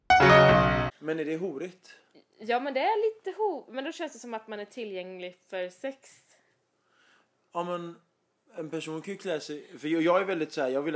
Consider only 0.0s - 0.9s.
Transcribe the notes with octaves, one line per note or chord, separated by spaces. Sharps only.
F#5
C#3 F#3
D#5
B1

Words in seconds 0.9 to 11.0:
Men är det horigt? Ja men det är lite ho... Men då känns det som att man är tillgänglig för sex. Ja men en person kan ju klä sig, för jag, jag är väldigt så här, jag vill